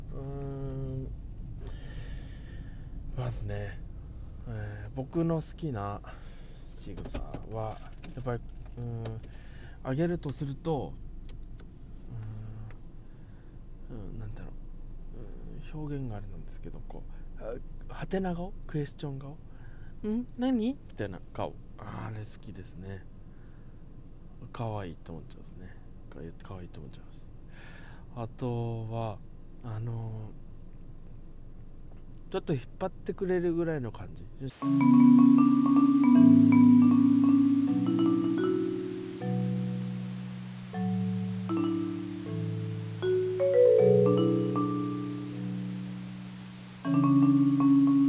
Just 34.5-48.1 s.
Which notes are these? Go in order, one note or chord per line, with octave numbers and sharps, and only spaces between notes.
C#3 E3 C#4
B3
C#4
B3
C#4
D4
C#4
D4
B3
A2 E3 C#4
B3
D4
C#4
C#4
D4
B2 F#3 D4
E4
E4
D4
E4
F#4
E4
B2 F#3
A2 F#3
E4
D4
E4
A2 E3
F#4
C#5
B4
A4
B2 F#3 G#4
D4
E4
D4
B2 F#3
C#3 E3 C#4
D4
C#4
D4
C#4
C#4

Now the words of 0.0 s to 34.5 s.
うーん。まずね、えー僕の好きな仕草はやっぱりうんあげるとするとうん、なんだろう、う、表現があれなんですけどこうはてな顔？クエスチョン顔？ん？何？みたいな顔。あれ好きですね。可愛いと思っちゃうんですね。か可愛いと思っちゃいます。あとはあのちょっと引っ張ってくれるぐらいの感じ。